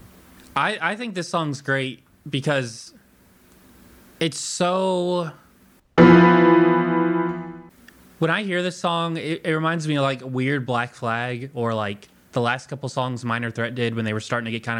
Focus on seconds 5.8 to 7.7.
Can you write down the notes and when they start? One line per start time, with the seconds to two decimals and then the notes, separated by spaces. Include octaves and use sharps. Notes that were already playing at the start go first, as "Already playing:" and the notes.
5.98 E3 F3 B3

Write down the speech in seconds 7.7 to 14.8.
When I hear this song, it, it reminds me of like weird Black Flag or like the last couple songs Minor Threat did when they were starting to get kind